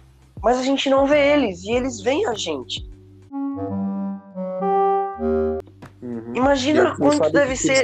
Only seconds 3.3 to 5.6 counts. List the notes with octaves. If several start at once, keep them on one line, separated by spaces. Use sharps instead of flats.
C#4
G2
G3
F#3
G4
D#2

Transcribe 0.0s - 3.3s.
mas a gente não vê eles. E eles veem a gente.